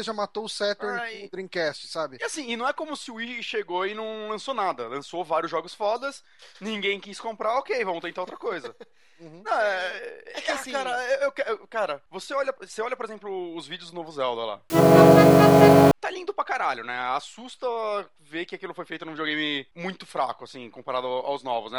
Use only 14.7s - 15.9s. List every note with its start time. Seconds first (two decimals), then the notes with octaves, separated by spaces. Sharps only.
14.72 F#2 C#3 E3 E4
14.95 F#4
15.16 G#4
15.39 G#4
15.61 G#4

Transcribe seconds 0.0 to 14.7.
já matou o Saturn Ai. com o Dreamcast, sabe? E assim, e não é como se o Wii chegou e não lançou nada. Lançou vários jogos fodas, ninguém quis comprar, ok, vamos tentar outra coisa. Uhum. Não, é, é que assim- cara, eu, eu- cara, você olha, você olha, por exemplo, os vídeos do novo Zelda lá.